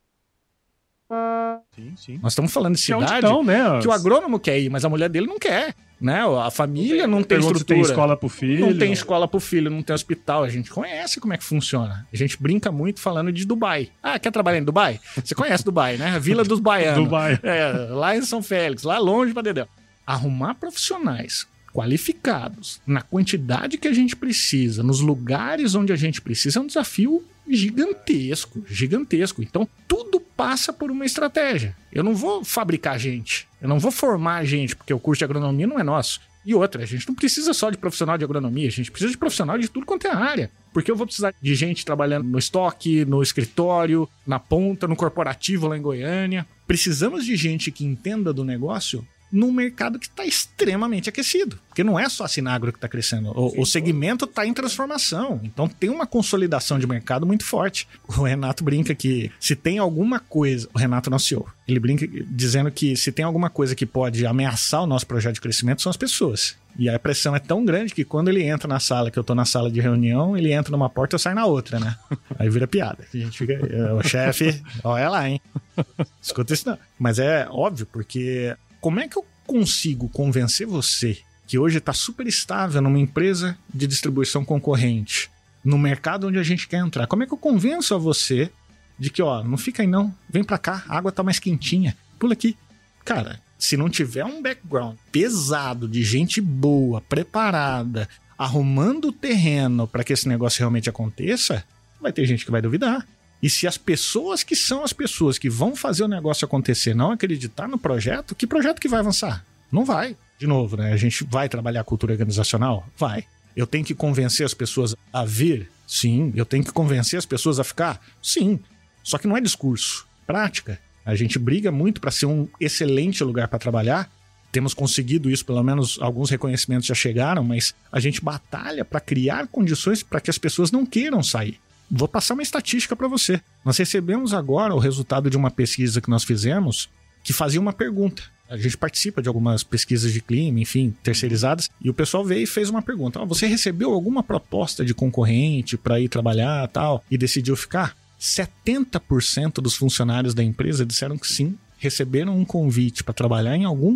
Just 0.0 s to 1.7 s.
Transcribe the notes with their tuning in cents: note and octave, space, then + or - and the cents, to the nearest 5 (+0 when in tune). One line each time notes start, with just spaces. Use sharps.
A#3 -35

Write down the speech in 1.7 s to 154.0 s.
Sim, sim. Nós estamos falando de cidades é né? que o agrônomo quer ir, mas a mulher dele não quer. Né? A família não tem estrutura. tem escola pro filho. Não tem escola pro filho, não tem hospital. A gente conhece como é que funciona. A gente brinca muito falando de Dubai. Ah, quer trabalhar em Dubai? Você conhece Dubai, né? A Vila dos Baianos. Dubai. É, lá em São Félix, lá longe pra Dedéu. Arrumar profissionais qualificados, na quantidade que a gente precisa, nos lugares onde a gente precisa, é um desafio gigantesco, gigantesco. Então, tudo passa por uma estratégia. Eu não vou fabricar gente, eu não vou formar gente, porque o curso de agronomia não é nosso. E outra, a gente não precisa só de profissional de agronomia, a gente precisa de profissional de tudo quanto é área. Porque eu vou precisar de gente trabalhando no estoque, no escritório, na ponta, no corporativo lá em Goiânia. Precisamos de gente que entenda do negócio num mercado que está extremamente aquecido. Porque não é só a Sinagro que está crescendo. O, o segmento está em transformação. Então tem uma consolidação de mercado muito forte. O Renato brinca que se tem alguma coisa. O Renato não CEO. Ele brinca dizendo que se tem alguma coisa que pode ameaçar o nosso projeto de crescimento são as pessoas. E a pressão é tão grande que quando ele entra na sala, que eu tô na sala de reunião, ele entra numa porta e eu saio na outra, né? Aí vira piada. A gente fica, o chefe, olha lá, hein? Escuta isso não. Mas é óbvio, porque como é que eu consigo convencer você que hoje está super estável numa empresa de distribuição concorrente, no mercado onde a gente quer entrar? Como é que eu convenço a você de que, ó, não fica aí não, vem para cá, a água tá mais quentinha, pula aqui. Cara, se não tiver um background pesado de gente boa, preparada, arrumando o terreno para que esse negócio realmente aconteça, vai ter gente que vai duvidar. E se as pessoas que são as pessoas que vão fazer o negócio acontecer não acreditar no projeto, que projeto que vai avançar? Não vai. De novo, né? A gente vai trabalhar a cultura organizacional? Vai. Eu tenho que convencer as pessoas a vir? Sim. Eu tenho que convencer as pessoas a ficar? Sim. Só que não é discurso, prática. A gente briga muito para ser um excelente lugar para trabalhar. Temos conseguido isso, pelo menos alguns reconhecimentos já chegaram, mas a gente batalha para criar condições para que as pessoas não queiram sair. Vou passar uma estatística para você. Nós recebemos agora o resultado de uma pesquisa que nós fizemos que fazia uma pergunta. A gente participa de algumas pesquisas de clima, enfim, terceirizadas, e o pessoal veio e fez uma pergunta: oh, você recebeu alguma proposta de concorrente para ir trabalhar tal e decidiu ficar? 70% dos funcionários da empresa disseram que sim, receberam um convite para trabalhar em algum